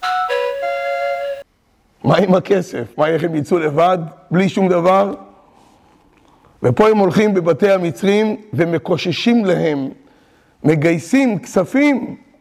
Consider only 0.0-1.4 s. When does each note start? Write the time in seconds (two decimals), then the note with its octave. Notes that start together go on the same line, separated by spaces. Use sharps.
0.03 F#5 E6
0.29 B4 C#5
0.63 F5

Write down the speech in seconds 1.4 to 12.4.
מה עם הכסף? מה, איך הם יצאו לבד, בלי שום דבר? ופה הם הולכים בבתי המצרים ומקוששים להם, מגייסים כספים,